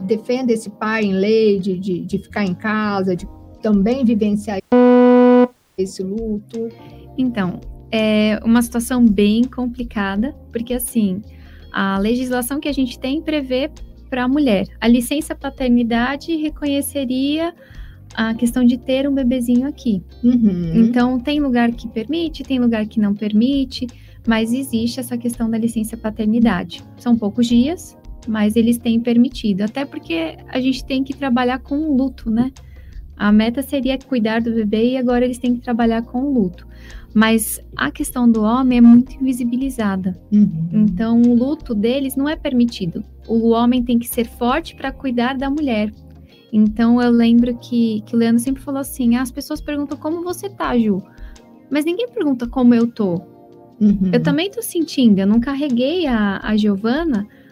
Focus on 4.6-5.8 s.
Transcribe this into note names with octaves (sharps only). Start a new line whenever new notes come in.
B3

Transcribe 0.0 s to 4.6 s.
defenda esse pai em lei de, de, de ficar em casa, de também vivenciar